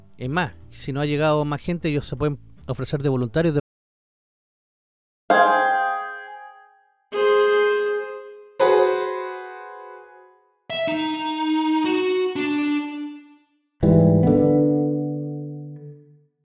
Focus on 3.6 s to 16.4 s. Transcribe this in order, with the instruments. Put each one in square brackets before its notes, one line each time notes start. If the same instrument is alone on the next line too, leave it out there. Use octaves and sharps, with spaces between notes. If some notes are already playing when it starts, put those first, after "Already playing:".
[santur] G#4 G5 G#5 [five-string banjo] C5 F5
[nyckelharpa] G#4 C5
[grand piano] F#4 G#4 B4 C5
[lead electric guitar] E5
D#4
F#4
D4
[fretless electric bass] G#2 E3 G3
D3 B3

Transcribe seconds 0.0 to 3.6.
Es más, si no ha llegado más gente, ellos se pueden ofrecer de voluntarios de